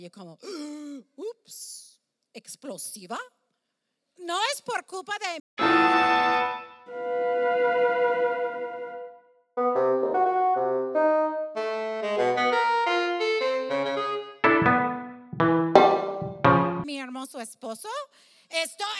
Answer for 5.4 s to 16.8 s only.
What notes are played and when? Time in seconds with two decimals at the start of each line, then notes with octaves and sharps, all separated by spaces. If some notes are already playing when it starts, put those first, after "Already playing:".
5.59 A2 B3 F4 G#4 A4 A5 E6
6.91 B4 F5
9.57 B3
9.75 C3
10.02 D#2
10.14 F#4
10.26 F#4
10.56 C3
10.95 D#4
11.56 A3
12.03 G#3
12.18 B2
12.37 B3
12.52 A#4
12.87 F4
13.20 A4
13.41 C4
13.70 C#3
13.85 C#3
13.97 G#4
14.44 D4 E4 A4
14.66 B3
15.40 E3
15.75 G3
16.44 C#3 F3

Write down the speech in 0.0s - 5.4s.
Y yo como, ups, explosiva. No es por culpa de